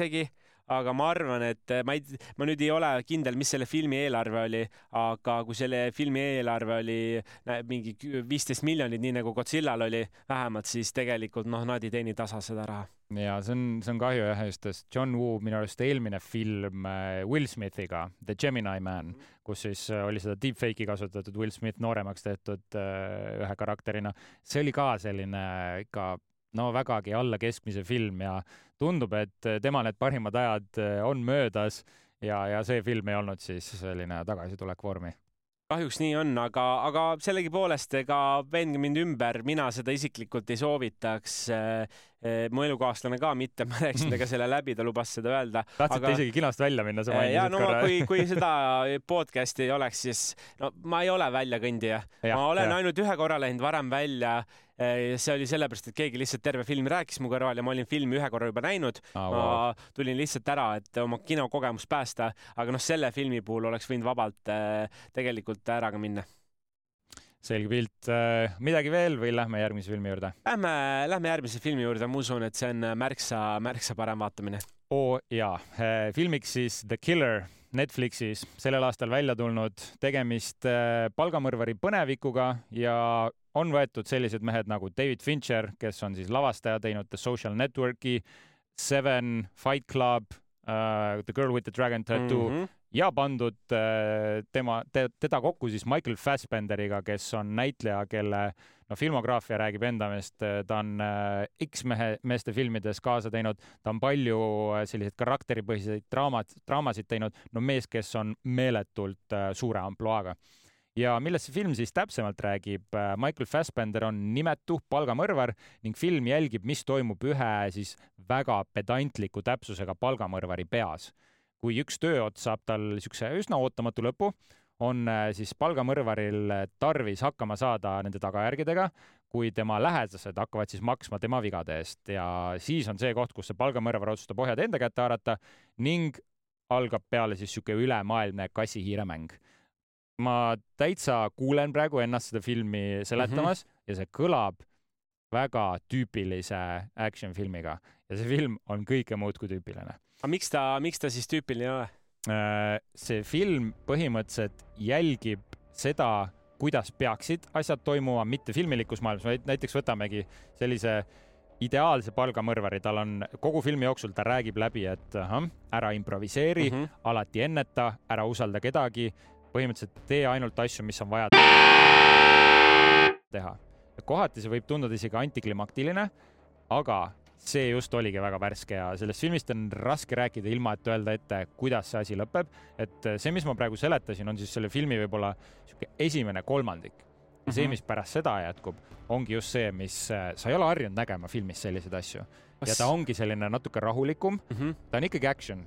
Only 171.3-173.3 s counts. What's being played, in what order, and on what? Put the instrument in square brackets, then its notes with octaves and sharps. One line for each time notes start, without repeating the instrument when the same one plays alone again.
[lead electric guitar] G4 A#4